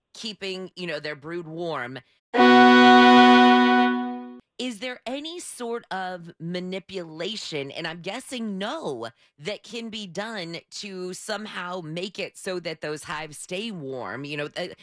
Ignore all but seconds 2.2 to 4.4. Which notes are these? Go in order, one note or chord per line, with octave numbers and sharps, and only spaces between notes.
B3 F#4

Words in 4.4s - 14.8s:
is there any sort of manipulation, and I'm guessing no, that can be done to somehow make it so that those hives stay warm? You know, uh,